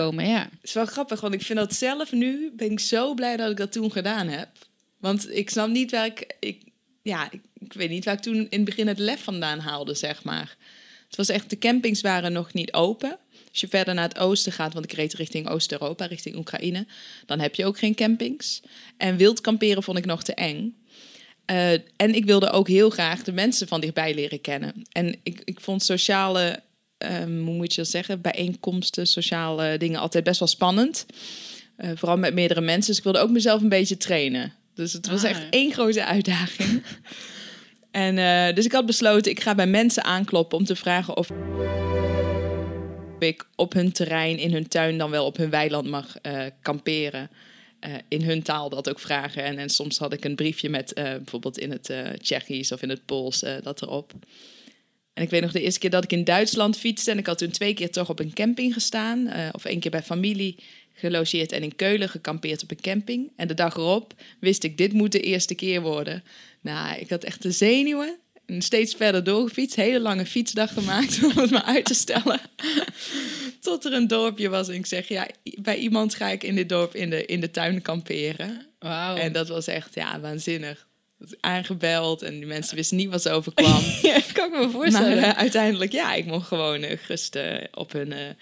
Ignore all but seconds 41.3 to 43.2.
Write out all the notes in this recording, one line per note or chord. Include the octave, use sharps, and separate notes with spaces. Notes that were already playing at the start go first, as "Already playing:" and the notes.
Already playing: F2 E3 G3
B4 D5